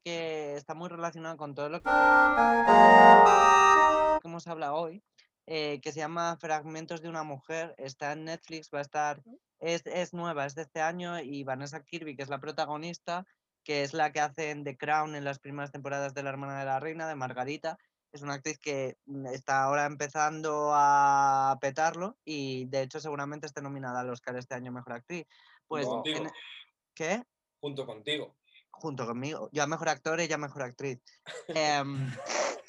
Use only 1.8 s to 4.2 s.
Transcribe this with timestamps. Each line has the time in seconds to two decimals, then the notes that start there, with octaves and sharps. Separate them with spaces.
1.86 C4 D4 A#4
2.37 A#3 G#5
2.67 F#3 G#3 A#3 A#5
3.25 G4 A#5 D#6 E6
3.76 D#4